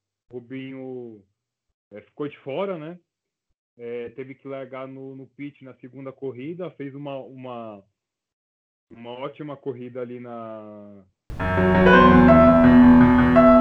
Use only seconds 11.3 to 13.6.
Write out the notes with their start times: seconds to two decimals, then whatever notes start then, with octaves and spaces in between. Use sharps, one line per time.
11.40 F#2
11.57 F#3
11.75 F#3
11.86 B4
11.93 E2 C5
12.11 E2
12.28 E2 E5
12.47 E2
12.64 B2
12.82 E2
13.01 B2
13.18 B2
13.36 E5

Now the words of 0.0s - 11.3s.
Rubinho é, ficou de fora, né? É, teve que largar no, no pit na segunda corrida, fez uma, uma, uma ótima corrida ali na,